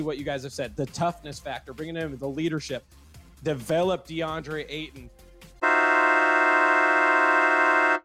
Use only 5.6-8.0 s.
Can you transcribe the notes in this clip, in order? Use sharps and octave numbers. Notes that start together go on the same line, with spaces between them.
D#4 F4 F#4 C5 E5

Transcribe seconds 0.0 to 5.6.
what you guys have said: the toughness factor, bringing him the leadership, develop DeAndre Ayton,